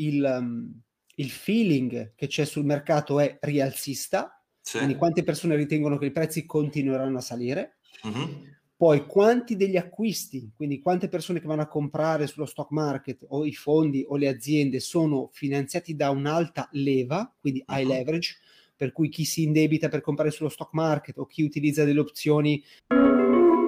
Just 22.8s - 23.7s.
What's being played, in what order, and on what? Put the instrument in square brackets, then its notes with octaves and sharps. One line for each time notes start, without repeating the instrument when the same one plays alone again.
[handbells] B3 B4 [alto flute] C#4
[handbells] G#4
[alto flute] B3
[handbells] G4
[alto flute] F4 [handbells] G#4
[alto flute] E4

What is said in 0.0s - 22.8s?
il, um, il feeling che c'è sul mercato è rialzista, sì. quindi quante persone ritengono che i prezzi continueranno a salire. Uh-huh poi quanti degli acquisti, quindi quante persone che vanno a comprare sullo stock market o i fondi o le aziende sono finanziati da un'alta leva, quindi high uh-huh. leverage, per cui chi si indebita per comprare sullo stock market o chi utilizza delle opzioni